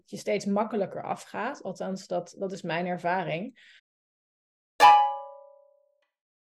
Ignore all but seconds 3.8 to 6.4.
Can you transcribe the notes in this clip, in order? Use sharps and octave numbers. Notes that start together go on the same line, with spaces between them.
C#5 D5 G#5 B5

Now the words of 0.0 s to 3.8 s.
je steeds makkelijker afgaat. Althans, dat, dat is mijn ervaring.